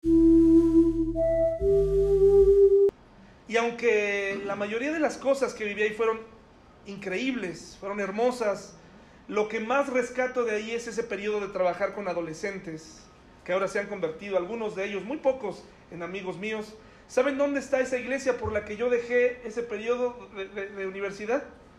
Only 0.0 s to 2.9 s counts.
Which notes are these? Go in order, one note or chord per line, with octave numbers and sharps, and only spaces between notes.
D1 E4
E5
G#1 G4